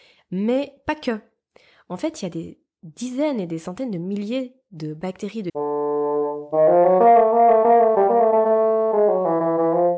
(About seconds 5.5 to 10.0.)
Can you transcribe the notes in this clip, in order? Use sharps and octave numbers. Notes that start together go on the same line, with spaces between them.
D3
D#3
F3
F#3
A#3
A3
A#3
A3
A#3
A3
G3
A#3
A3
A3
A3
G#3
F#3
E3
E3
E3
F3